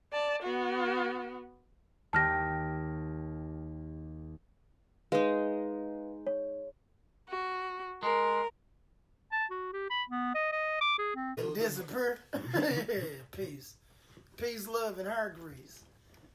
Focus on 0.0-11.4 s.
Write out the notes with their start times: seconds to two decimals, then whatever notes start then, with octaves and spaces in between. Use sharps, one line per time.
0.12 D5 A5
0.43 B3 F#4
2.13 D#2 G4 A5 F6 A#6
5.12 G#3 D#4 B4 F5
6.27 C#5
7.29 F#4
8.03 G#3 A#4
9.32 A5
9.51 F#4
9.73 G4
9.90 B5
10.09 B3
10.35 D#5
10.52 D#5
10.81 D6
10.98 G#4
11.15 C4